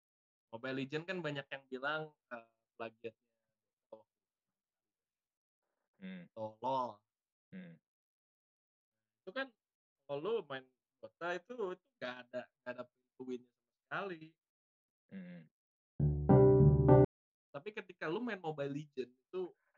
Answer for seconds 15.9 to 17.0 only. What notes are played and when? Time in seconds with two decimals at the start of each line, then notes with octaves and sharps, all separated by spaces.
16.00 D2
16.29 C3 G3 D4 G4
16.60 D2
16.89 C3 D4 G4